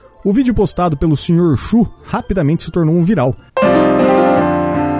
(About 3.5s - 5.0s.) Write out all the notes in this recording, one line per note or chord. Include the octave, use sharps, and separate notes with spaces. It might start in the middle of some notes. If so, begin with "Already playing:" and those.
C5
C2 C3 F3 D5
D#4
C2 C3 F3 C4
G4
F4
D4
F2 D3 F3
F2 D3 F3